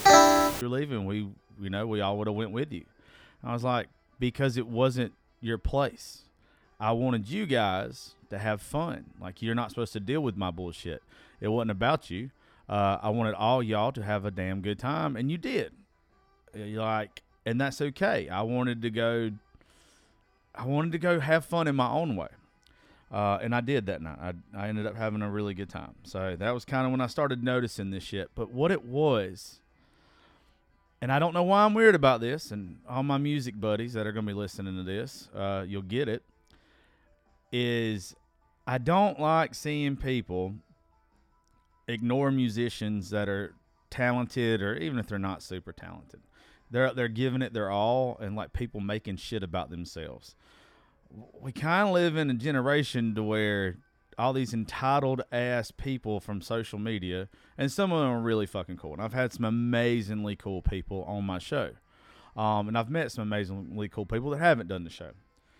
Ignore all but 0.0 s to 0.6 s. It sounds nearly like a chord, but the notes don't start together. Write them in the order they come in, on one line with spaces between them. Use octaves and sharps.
G4 D4 E4